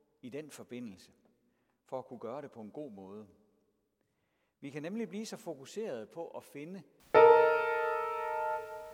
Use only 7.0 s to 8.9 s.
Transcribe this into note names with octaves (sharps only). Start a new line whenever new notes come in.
A4 A#4 D#5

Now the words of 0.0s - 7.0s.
i den forbindelse, for at kunne gøre det på en god måde. Vi kan nemlig blive så fokuseret på at finde